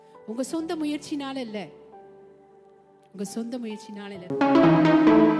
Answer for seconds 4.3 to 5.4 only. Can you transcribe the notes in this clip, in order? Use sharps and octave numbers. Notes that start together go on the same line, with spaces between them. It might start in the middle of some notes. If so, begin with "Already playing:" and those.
Already playing: C#3
C#4
E4
E3 D#4
D#4
A3 E4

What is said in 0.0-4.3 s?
உங்க சொந்த முயற்சினால இல்ல. உங்க சொந்த முயற்சினால இல்ல.